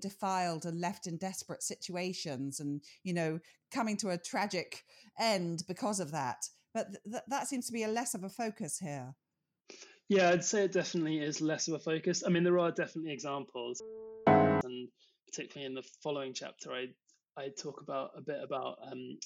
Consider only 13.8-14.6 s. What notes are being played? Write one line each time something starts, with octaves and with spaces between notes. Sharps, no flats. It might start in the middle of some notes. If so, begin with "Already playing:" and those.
Already playing: A3
G2 D#3 G#3 C4 E5 F#5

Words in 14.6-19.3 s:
and particularly in the following chapter, I I talk about a bit about um,